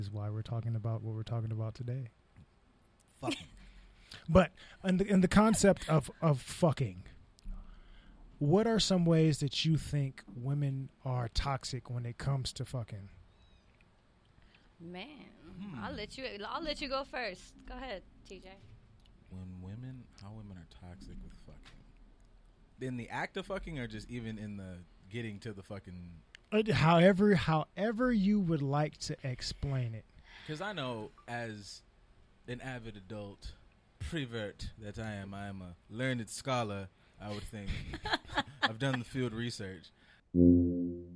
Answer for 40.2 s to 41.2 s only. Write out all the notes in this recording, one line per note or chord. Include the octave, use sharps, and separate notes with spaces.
F2